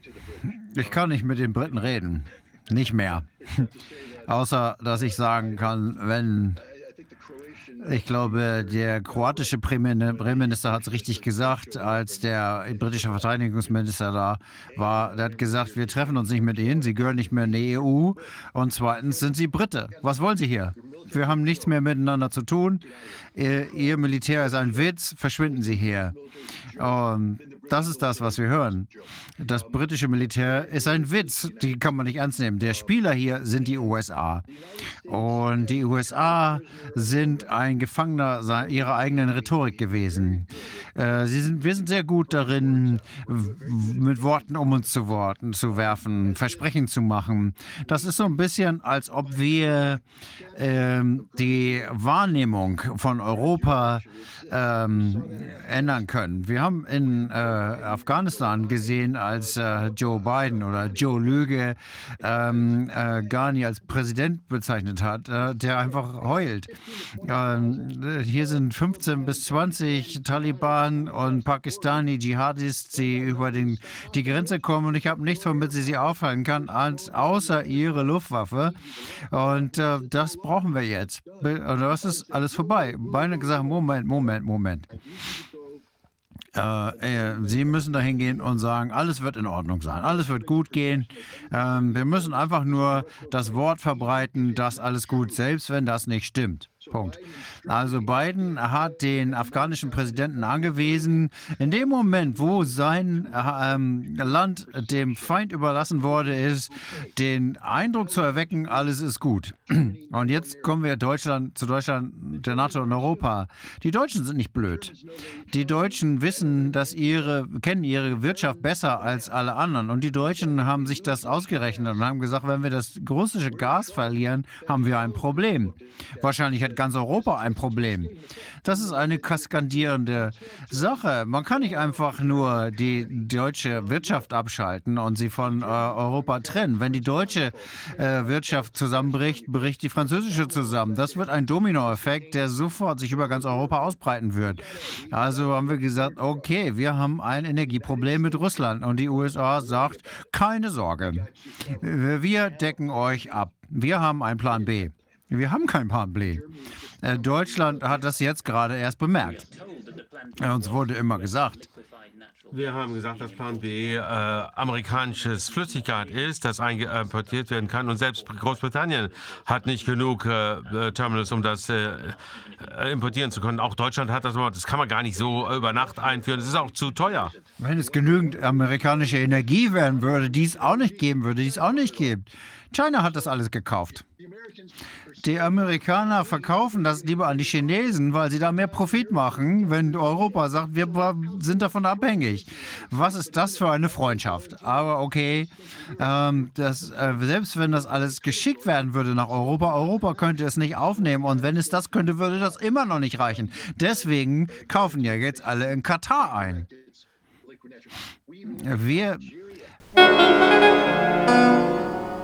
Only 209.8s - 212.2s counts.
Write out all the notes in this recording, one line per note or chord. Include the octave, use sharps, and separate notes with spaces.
D2 D3 F3 G#3 F#4
F4
F#4
G#4
G#4
D2 D3 F3
B3
G#2 F#3